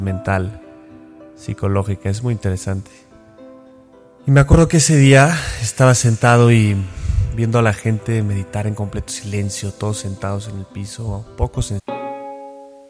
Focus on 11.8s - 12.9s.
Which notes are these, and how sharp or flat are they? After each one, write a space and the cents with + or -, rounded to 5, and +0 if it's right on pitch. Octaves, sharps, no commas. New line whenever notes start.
C#4 +0 G#4 +15